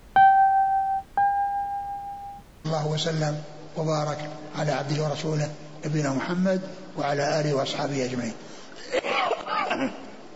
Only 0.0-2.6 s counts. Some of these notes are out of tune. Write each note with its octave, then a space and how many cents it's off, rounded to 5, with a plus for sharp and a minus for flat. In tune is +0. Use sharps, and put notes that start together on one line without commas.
G5 -15
G5 +40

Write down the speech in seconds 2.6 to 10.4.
الله وسلم وبارك على عبده ورسوله نبينا محمد وعلى آله وأصحابه أجمعين